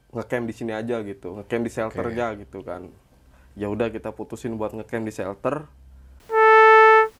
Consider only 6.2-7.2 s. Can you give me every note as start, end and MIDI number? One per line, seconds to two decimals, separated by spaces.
6.32 7.04 69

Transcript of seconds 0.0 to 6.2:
ngecamp di sini aja gitu, ngecamp di shelter aja gitu kan. Ya udah kita putusin buat ngecamp di shelter.